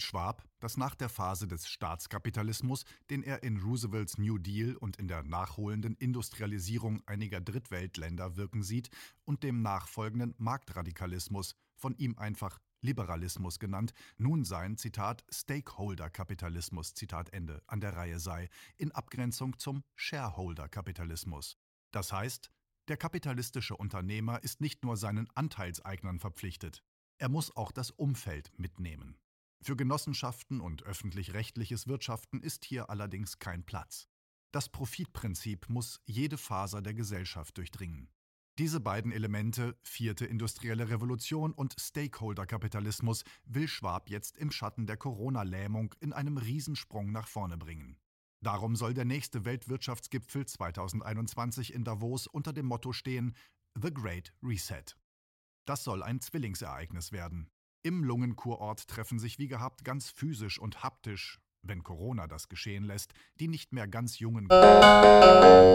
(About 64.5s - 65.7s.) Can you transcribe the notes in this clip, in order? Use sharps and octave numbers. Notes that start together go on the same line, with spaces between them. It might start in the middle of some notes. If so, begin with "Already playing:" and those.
Already playing: F#3
G#2
G#3 F#5
G#2
F#3
F#2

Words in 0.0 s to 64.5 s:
Schwab, dass nach der Phase des Staatskapitalismus, den er in Roosevelts New Deal und in der nachholenden Industrialisierung einiger Drittweltländer wirken sieht, und dem nachfolgenden Marktradikalismus, von ihm einfach Liberalismus genannt, nun sein, Zitat, Stakeholder-Kapitalismus, Zitat Ende, an der Reihe sei, in Abgrenzung zum Shareholder-Kapitalismus. Das heißt, der kapitalistische Unternehmer ist nicht nur seinen Anteilseignern verpflichtet, er muss auch das Umfeld mitnehmen. Für Genossenschaften und öffentlich-rechtliches Wirtschaften ist hier allerdings kein Platz. Das Profitprinzip muss jede Faser der Gesellschaft durchdringen. Diese beiden Elemente, vierte industrielle Revolution und Stakeholder-Kapitalismus, will Schwab jetzt im Schatten der Corona-Lähmung in einem Riesensprung nach vorne bringen. Darum soll der nächste Weltwirtschaftsgipfel 2021 in Davos unter dem Motto stehen The Great Reset. Das soll ein Zwillingsereignis werden. Im Lungenkurort treffen sich wie gehabt ganz physisch und haptisch, wenn Corona das geschehen lässt, die nicht mehr ganz jungen